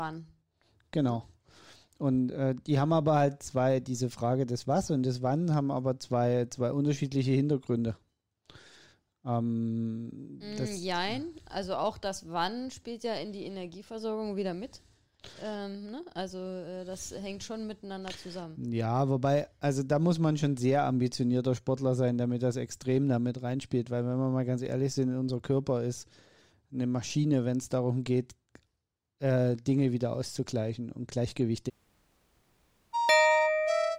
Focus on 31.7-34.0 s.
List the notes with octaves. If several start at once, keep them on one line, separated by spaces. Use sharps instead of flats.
A#5
D#5 D7
E5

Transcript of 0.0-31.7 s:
Wann. Genau. Und äh, die haben aber halt zwei, diese Frage des Was und des Wann haben aber zwei, zwei unterschiedliche Hintergründe. Ähm, mm, Jein, also auch das Wann spielt ja in die Energieversorgung wieder mit. Ähm, ne? Also äh, das hängt schon miteinander zusammen. Ja, wobei, also da muss man schon sehr ambitionierter Sportler sein, damit das extrem damit reinspielt, weil wenn wir mal ganz ehrlich sind, unser Körper ist eine Maschine, wenn es darum geht, äh, Dinge wieder auszugleichen und Gleichgewichte